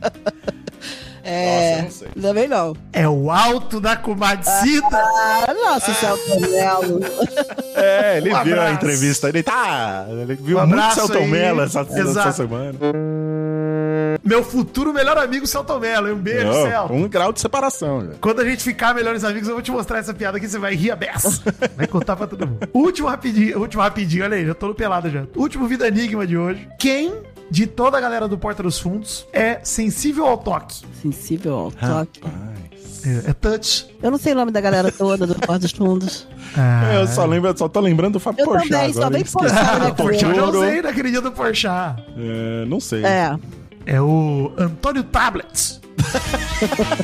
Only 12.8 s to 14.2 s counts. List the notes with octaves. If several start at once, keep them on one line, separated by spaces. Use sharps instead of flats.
D3
D#3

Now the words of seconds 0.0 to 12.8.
É. Nossa, não sei. Também não. É o alto da Cida. Ah, nossa, Celton Mello. É, ele Um viu a entrevista. Ele tá. Ele viu Um muito abraço Celton. Mello essa, essa semana.